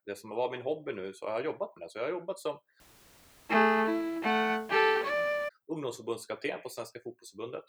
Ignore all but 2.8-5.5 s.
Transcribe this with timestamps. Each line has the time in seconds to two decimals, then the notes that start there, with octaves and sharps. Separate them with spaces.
3.50 A3 G#4
3.86 E4
4.22 A3 F#5
4.70 G4 A4
5.03 D5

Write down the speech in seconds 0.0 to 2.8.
Det som var min hobby nu så har jag jobbat med det. Så jag har jobbat som